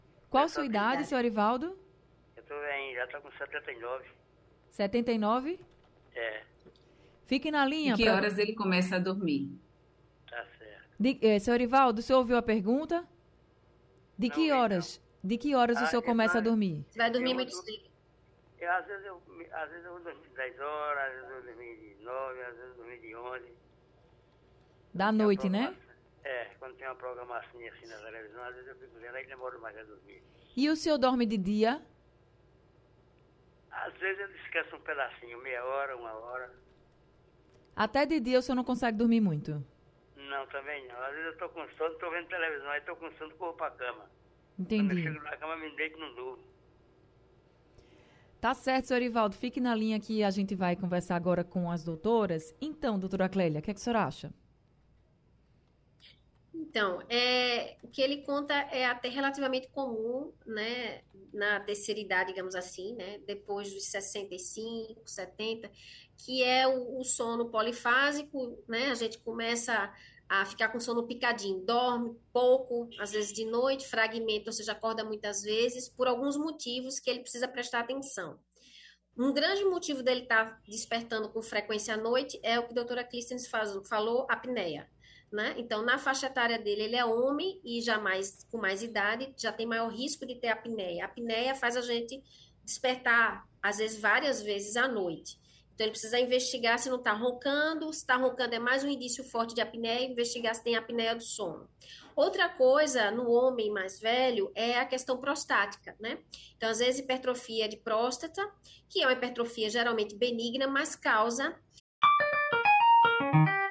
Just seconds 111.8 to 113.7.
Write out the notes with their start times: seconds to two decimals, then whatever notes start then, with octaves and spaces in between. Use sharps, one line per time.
112.03 D6
112.20 D5
112.33 D5
112.53 A#4
112.65 G#5
112.80 A#5
113.05 A#4
113.20 C#4
113.33 D#3
113.46 G4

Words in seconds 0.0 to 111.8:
Qual a sua idade, idade, senhor Arivaldo? Eu tô em, já tô com 79. 79? É. Fique na linha. Em que pra... horas ele começa a dormir? Tá certo. De, eh, senhor Arivaldo, o senhor ouviu a pergunta? De não, que horas? Não. De que horas ah, o senhor começa a dormir? Você vai dormir muito cedo. Eu, às, vezes eu, às vezes eu vou dormir de 10 horas, às vezes eu vou dormir de 9, às vezes eu dormir de 11. Da noite, né? É, quando tem uma programação assim na televisão, às vezes eu fico vendo, aí demoro mais a dormir. E o senhor dorme de dia? Às vezes eu esqueço um pedacinho, meia hora, uma hora. Até de dia o senhor não consegue dormir muito? Não, também não. Às vezes eu tô com sono, tô vendo televisão, aí tô com sono, corro pra cama. Entendi. Quando eu chego na cama, me deito e não durmo. Tá certo, senhor Ivaldo. Fique na linha que a gente vai conversar agora com as doutoras. Então, doutora Clélia, o que, é que a senhora acha? Então, é, o que ele conta é até relativamente comum, né, na terceira idade, digamos assim, né, depois dos 65, 70, que é o, o sono polifásico, né, a gente começa a ficar com sono picadinho, dorme pouco, às vezes de noite, fragmenta, ou seja, acorda muitas vezes, por alguns motivos que ele precisa prestar atenção. Um grande motivo dele estar tá despertando com frequência à noite é o que a doutora Clístenes falou, apneia. Né? Então, na faixa etária dele, ele é homem e já mais, com mais idade, já tem maior risco de ter apneia. A apneia faz a gente despertar, às vezes, várias vezes à noite. Então, ele precisa investigar se não está roncando, se está roncando é mais um indício forte de apneia, investigar se tem apneia do sono. Outra coisa no homem mais velho é a questão prostática, né? Então, às vezes, hipertrofia de próstata, que é uma hipertrofia geralmente benigna, mas causa